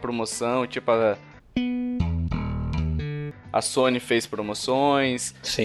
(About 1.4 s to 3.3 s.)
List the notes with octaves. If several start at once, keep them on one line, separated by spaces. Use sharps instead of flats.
B3
E2
D#1
D#2
D3